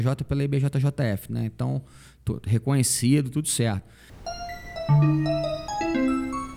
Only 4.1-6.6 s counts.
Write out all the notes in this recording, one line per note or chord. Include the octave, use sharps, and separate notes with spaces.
F5
B6
E5
D3
D#4
E5
D#5
G#5
E4
C4
E6
C#6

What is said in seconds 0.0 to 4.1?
e pela IBJJF, né? Então, reconhecido, tudo certo.